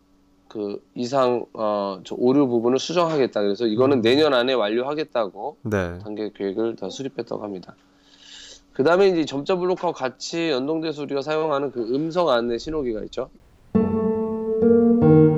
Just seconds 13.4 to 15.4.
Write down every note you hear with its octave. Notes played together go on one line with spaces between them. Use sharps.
A3
A#3
D#3